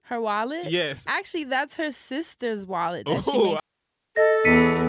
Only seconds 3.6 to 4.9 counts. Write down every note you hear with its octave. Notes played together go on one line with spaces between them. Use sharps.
A4 D#5 A#6
E2 B6 C#7 D#7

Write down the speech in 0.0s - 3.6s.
Her wallet? Yes. Actually, that's her sister's wallet that she oh, makes.